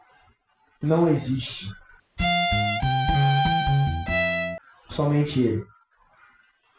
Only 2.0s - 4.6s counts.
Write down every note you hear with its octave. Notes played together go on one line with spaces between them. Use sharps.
F3 F5
G#2
C3 G5
E3
C#3
E3
C#3
E2
F2 E5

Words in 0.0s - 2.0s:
Não existe.